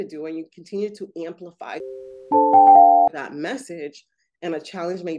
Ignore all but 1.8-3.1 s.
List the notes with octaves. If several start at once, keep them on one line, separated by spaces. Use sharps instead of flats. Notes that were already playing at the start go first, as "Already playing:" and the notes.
Already playing: G4 C5
D4 A4 C5 A5
G5
G5
F5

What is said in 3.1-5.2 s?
that message. And a challenge may